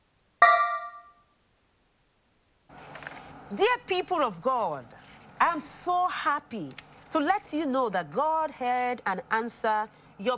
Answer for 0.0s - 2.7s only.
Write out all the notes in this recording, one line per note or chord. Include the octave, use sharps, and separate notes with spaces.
E5 F5 D6 A#6 B6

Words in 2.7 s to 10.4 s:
Dear people of God, I am so happy to let you know that God heard and answered your